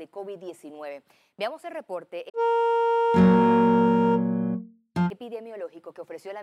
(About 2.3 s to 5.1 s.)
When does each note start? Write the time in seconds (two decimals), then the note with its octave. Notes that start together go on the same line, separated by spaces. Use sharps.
2.36 A#4
3.14 A#2 F#3 A#3
4.96 F3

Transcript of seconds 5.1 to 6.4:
epidemiológico que ofreció la